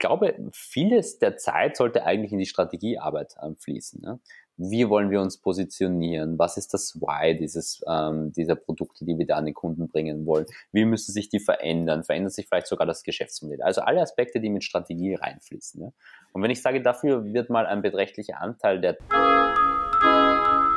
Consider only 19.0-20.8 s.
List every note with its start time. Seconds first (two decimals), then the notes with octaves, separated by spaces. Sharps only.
19.11 E3 A#3 C#4 G#4 E6
19.56 D#6
19.93 E6
20.01 B2 G#3 C#4 E4 G#4 D#6
20.45 E6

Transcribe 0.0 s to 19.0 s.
glaube, vieles der Zeit sollte eigentlich in die Strategiearbeit ähm, fließen. Ja? Wie wollen wir uns positionieren, was ist das Why dieses, ähm, dieser Produkte, die wir da an den Kunden bringen wollen, wie müssen sich die verändern, verändert sich vielleicht sogar das Geschäftsmodell. Also alle Aspekte, die mit Strategie reinfließen. Ja? Und wenn ich sage, dafür wird mal ein beträchtlicher Anteil der,